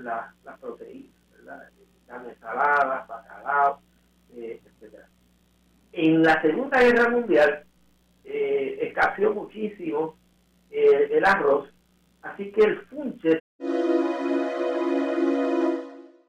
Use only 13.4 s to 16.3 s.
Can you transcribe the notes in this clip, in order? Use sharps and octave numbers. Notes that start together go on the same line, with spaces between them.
C#4 E4 F4 B4 D#5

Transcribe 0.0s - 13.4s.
las proteínas, ¿verdad? Carne salada, bacalao, eh, etc. En la Segunda Guerra Mundial eh, escaseó muchísimo eh, el arroz, así que el funche